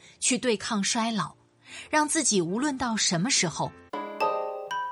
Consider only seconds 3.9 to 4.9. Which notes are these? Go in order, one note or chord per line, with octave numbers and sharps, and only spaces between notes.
G#3 D4 E4
G4 G#4 C5 D5 D#5 A5
B5 G6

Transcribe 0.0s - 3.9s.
去对抗衰老，让自己无论到什么时候